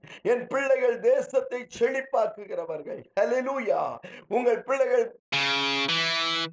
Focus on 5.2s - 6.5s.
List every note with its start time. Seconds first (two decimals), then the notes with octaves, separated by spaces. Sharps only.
5.33 C#3
5.89 E3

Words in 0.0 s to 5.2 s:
என் பிள்ளைகள் தேசத்தை செழிப்பாக்குகிறவர்கள். ஹலிலூயா உங்கள் பிள்ளைகள்